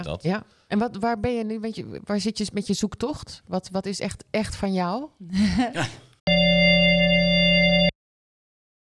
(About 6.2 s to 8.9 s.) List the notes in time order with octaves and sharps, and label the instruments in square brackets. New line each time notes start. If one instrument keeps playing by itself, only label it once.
[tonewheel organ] F#1 F3 D5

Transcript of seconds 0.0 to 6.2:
dat. ja. En wat, waar ben je nu? Weet je, waar zit je met je zoektocht? Wat, wat is echt, echt van jou?